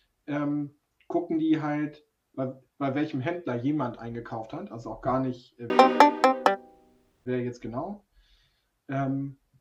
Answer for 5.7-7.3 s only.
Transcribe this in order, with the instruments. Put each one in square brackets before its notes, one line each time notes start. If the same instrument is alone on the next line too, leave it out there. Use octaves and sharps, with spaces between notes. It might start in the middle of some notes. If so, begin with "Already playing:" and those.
Already playing: [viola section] F#3 B3 D#4 G4 B4
[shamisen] C4
D4
C4
G3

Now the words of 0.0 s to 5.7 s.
ähm, gucken die halt, bei, bei welchem Händler jemand eingekauft hat, also auch gar nicht, äh,